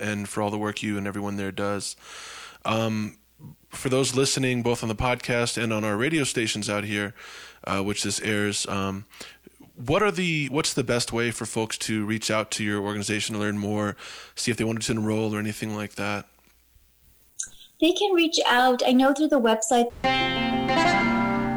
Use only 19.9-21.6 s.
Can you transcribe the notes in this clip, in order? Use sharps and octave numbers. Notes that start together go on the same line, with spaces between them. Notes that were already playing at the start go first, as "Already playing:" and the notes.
C3 C4
F3
A#3
C3
F3 C4
E4
F3 F4
G3
A#3
C3
D4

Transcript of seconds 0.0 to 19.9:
and for all the work you and everyone there does. Um, for those listening, both on the podcast and on our radio stations out here, uh, which this airs, um, what are the what's the best way for folks to reach out to your organization to learn more, see if they wanted to enroll or anything like that? They can reach out. I know through the website